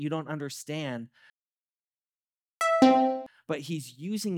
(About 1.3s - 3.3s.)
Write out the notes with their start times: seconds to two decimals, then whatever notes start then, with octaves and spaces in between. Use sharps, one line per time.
2.61 E5
2.82 C4